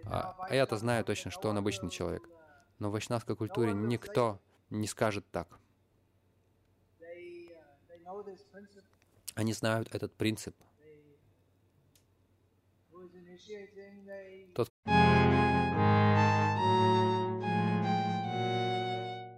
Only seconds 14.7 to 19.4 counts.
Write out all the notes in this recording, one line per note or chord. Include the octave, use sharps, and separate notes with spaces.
F2 C3 F3 G#3 G#5
G#5
G#2 D#3 G#3
A5
A2 F#3 A#5
A2 F3 G#3 G#5
G5
A#2 F#3 F#5